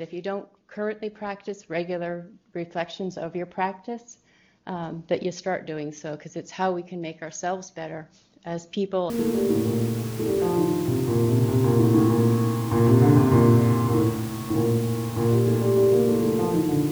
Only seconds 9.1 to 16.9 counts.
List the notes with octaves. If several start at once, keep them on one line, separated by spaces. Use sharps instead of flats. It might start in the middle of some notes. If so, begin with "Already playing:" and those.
Already playing: A#3
A3
G3
A2
A#2
A3
G3
F3
D#3
C3
A#2
C3
C3
A#2
A2
A2
A#2
A#2
C3
D3
C3
A#2
A#2
A2
A2
A#2
A#2
G3
A3
G3
G3
A#3
A3
A3
F3
F3
D#3
D3